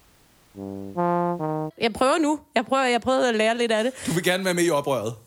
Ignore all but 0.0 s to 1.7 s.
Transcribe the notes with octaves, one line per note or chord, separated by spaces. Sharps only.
G2
F3
D#3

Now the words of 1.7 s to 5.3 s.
Jeg prøver nu. Jeg prøver, jeg prøver at lære lidt af det. Du vil gerne være med i oprøret.